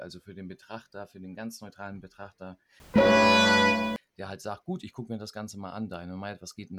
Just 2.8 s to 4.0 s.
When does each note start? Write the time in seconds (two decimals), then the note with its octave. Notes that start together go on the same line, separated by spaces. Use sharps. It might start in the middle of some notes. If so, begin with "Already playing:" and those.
2.96 G2 A3 B4 C#5